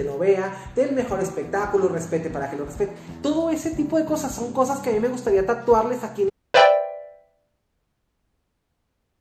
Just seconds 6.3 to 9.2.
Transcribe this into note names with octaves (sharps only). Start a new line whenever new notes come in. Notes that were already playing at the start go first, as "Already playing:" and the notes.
B4 C5 D5 E5 G5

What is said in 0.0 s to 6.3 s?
lo vea, del mejor espectáculo, respete para que lo respete. Todo ese tipo de cosas son cosas que a mí me gustaría tatuarles aquí en